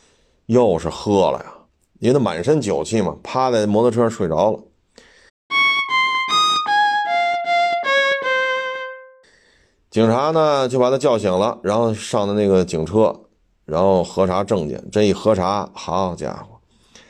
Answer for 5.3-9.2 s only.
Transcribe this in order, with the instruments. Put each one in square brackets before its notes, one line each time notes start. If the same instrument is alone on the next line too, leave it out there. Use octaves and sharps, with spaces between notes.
[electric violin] C#6
C6
D#6
G#5
F5
F5
C#5
C5